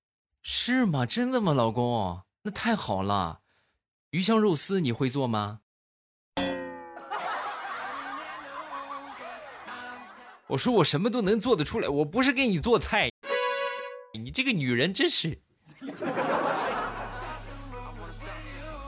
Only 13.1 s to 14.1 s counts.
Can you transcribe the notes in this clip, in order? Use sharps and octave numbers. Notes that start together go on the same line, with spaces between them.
B4 C#5